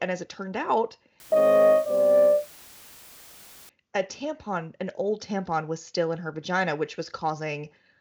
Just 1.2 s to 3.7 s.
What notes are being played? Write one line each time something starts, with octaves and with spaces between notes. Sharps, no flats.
G#2 D#3 G#3 C4 C#5 D#5
B2 G3 C4 C5 D5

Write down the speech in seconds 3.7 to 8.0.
a tampon an old tampon was still in her vagina which was causing